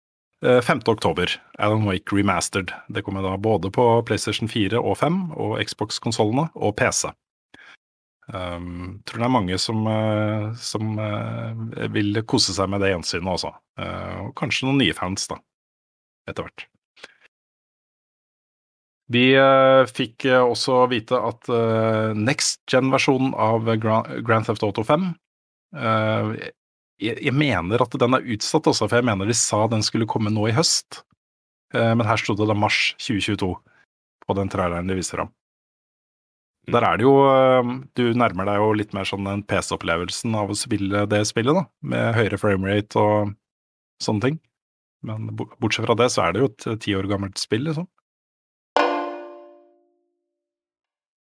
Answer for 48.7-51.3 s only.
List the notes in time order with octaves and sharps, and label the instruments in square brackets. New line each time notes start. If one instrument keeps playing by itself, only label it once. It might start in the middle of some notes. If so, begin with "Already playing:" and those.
[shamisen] D4 F4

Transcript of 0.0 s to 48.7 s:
Uh, 5. oktober. Alan Wake remastered. Det kommer da både på PlayStation 4 og 5 og Xbox-konsollene og PC. Um, tror det er mange som, uh, som uh, vil kose seg med det gjensynet også. Uh, og kanskje noen nye fans, da, etter hvert. Vi fikk også vite at next gen-versjonen av Grand, Grand Theft Auto 5 eh, jeg, jeg mener at den er utsatt også, for jeg mener de sa den skulle komme nå i høst. Men her sto det da mars 2022 på den traileren de viser fram. Der er det jo eh, Du nærmer deg jo litt mer sånn den PC-opplevelsen av å spille det spillet, da. Med høyere framerate og sånne ting. Men bortsett fra det, så er det jo et eh, ti år gammelt spill, liksom.